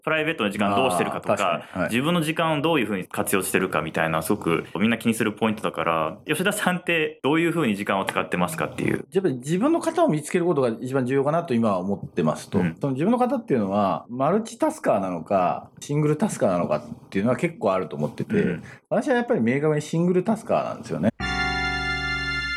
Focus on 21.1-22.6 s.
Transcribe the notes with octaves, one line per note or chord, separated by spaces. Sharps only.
B1 C#3 F#4 G4 F6 A6 C7